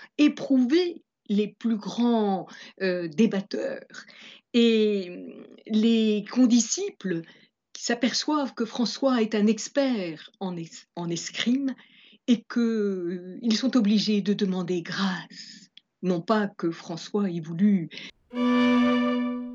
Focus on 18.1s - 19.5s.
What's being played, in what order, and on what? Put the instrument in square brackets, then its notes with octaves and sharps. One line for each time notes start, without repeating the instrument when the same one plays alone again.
[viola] B3 D5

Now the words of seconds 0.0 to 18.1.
éprouver les plus grands euh, débatteurs. Et les condisciples qui s'aperçoivent que François est un expert en, en escrime et qu'ils sont obligés de demander grâce non pas que François ait voulu